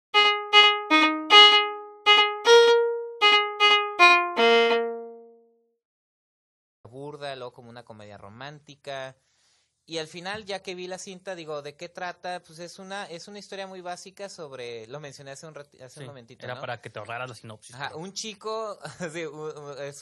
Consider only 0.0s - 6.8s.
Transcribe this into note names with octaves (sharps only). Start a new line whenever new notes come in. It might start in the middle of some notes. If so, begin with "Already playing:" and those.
G#4
G#4
D#4
G#4
G#4
A#4
G#4
G#4
F4
A#3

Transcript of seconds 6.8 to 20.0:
burda, luego como una comedia romántica. Y al final, ya que vi la cinta, digo, ¿de qué trata? Pues es una, es una historia muy básica sobre, lo mencioné hace un, hace Sí, un momentito, era ¿no? para que te ahorraras la sinopsis. Ajá, pero- un chico es